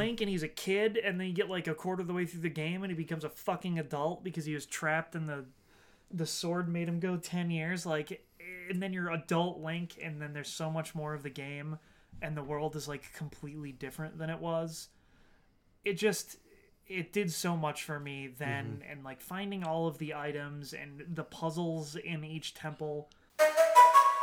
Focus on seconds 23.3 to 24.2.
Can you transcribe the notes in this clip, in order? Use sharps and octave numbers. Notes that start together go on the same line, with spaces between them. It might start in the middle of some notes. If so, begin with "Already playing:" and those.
D#5
E5
B5
C#6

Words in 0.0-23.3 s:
Link and he's a kid, and then you get like a quarter of the way through the game, and he becomes a fucking adult because he was trapped in the the sword made him go ten years. Like, and then you're adult Link, and then there's so much more of the game, and the world is like completely different than it was. It just it did so much for me then mm-hmm. and like finding all of the items and the puzzles in each temple